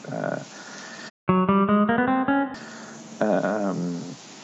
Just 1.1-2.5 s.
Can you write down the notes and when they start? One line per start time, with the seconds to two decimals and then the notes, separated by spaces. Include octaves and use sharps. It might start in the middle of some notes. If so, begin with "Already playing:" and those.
1.29 F#3
1.49 G3
1.69 G#3
1.89 A#3
1.98 B3
2.08 C4
2.28 C#4